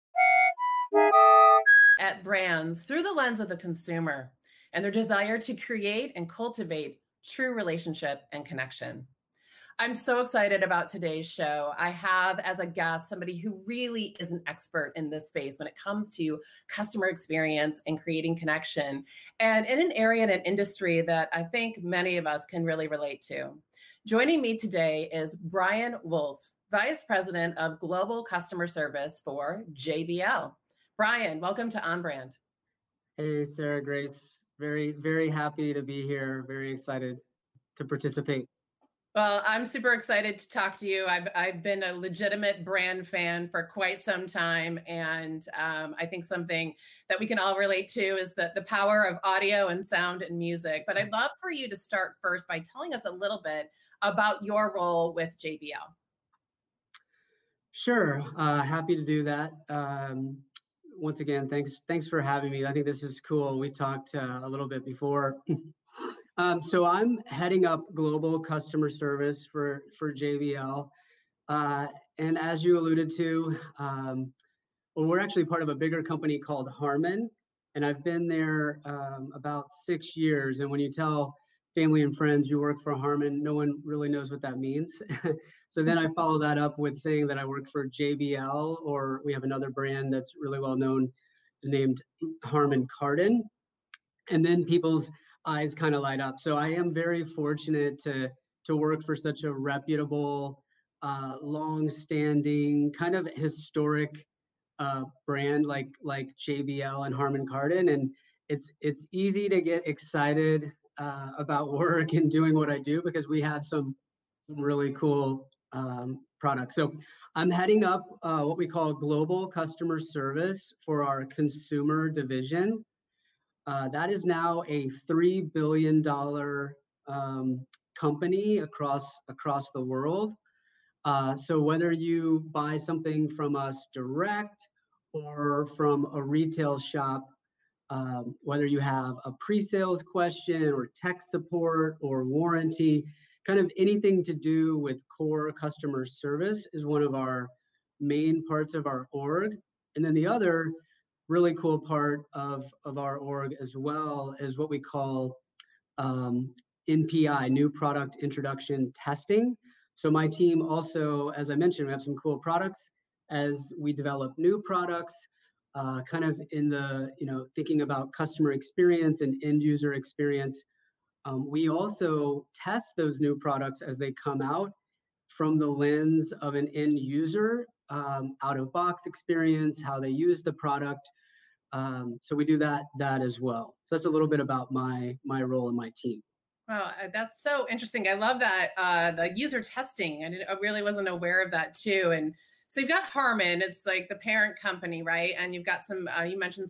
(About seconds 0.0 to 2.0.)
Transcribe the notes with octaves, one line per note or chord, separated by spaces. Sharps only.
F5 F#5
B5
D#4 G#4 E5 F5
A4 E5 G5 D#6
G#6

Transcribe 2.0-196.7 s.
at brands through the lens of the consumer and their desire to create and cultivate true relationship and connection. I'm so excited about today's show. I have as a guest somebody who really is an expert in this space when it comes to customer experience and creating connection, and in an area and an industry that I think many of us can really relate to. Joining me today is Brian Wolf, Vice President of Global Customer Service for JBL. Brian, welcome to On Brand. Hey, Sarah Grace. Very, very happy to be here. Very excited to participate. Well, I'm super excited to talk to you. I've I've been a legitimate brand fan for quite some time, and um, I think something that we can all relate to is the the power of audio and sound and music. But I'd love for you to start first by telling us a little bit about your role with JBL. Sure, uh, happy to do that. Um, once again, thanks thanks for having me. I think this is cool. We talked uh, a little bit before. Um, so I'm heading up global customer service for for JBL, uh, and as you alluded to, um, well, we're actually part of a bigger company called Harman, and I've been there um, about six years. And when you tell family and friends you work for Harman, no one really knows what that means. so then I follow that up with saying that I work for JBL, or we have another brand that's really well known named Harman Kardon, and then people's eyes kind of light up. So I am very fortunate to to work for such a reputable, uh, long-standing, kind of historic uh, brand like like JBL and Harman Kardon, and it's it's easy to get excited uh, about work and doing what I do because we have some really cool um, products. So I'm heading up uh, what we call global customer service for our consumer division. Uh, that is now a three billion dollar um, company across across the world. Uh, so whether you buy something from us direct or from a retail shop, um, whether you have a pre-sales question or tech support or warranty, kind of anything to do with core customer service is one of our main parts of our org. And then the other really cool part of, of our org as well is what we call um, NPI, New Product Introduction Testing. So my team also, as I mentioned, we have some cool products as we develop new products, uh, kind of in the, you know, thinking about customer experience and end user experience. Um, we also test those new products as they come out from the lens of an end user um, out of box experience, how they use the product. Um, so we do that that as well. So that's a little bit about my my role in my team. Wow, uh, that's so interesting. I love that uh, the user testing. I, I really wasn't aware of that too. And so you've got Harman, it's like the parent company, right? And you've got some. Uh, you mentioned